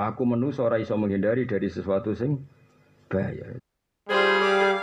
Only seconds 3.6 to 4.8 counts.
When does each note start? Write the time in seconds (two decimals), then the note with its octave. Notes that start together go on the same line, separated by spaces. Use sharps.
4.10 G3 F4 G#4 C5
4.41 F5 D6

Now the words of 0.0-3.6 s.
aku menu ora iso menghindari dari sesuatu sing bahaya.